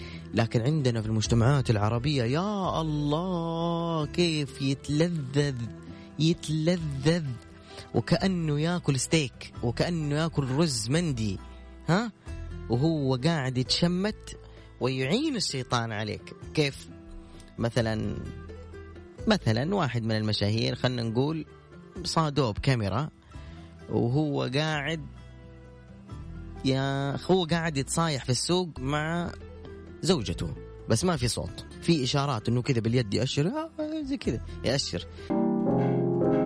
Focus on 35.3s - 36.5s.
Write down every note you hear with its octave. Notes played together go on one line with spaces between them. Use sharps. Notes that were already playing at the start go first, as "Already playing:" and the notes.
Already playing: E3 G3 A#3 D4
C3 F3 G#3 C#4 F4
D#3 G#3 C4 E4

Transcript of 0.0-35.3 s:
لكن عندنا في المجتمعات العربية يا الله كيف يتلذذ يتلذذ. وكأنه ياكل ستيك وكأنه ياكل رز مندي ها؟ وهو قاعد يتشمت ويعين الشيطان عليك. كيف؟ مثلا مثلا واحد من المشاهير خلينا نقول صادوه بكاميرا وهو قاعد يا هو قاعد يتصايح في السوق مع زوجته بس ما في صوت في إشارات إنه كذا باليد ياشر آه زي كذا يأشر.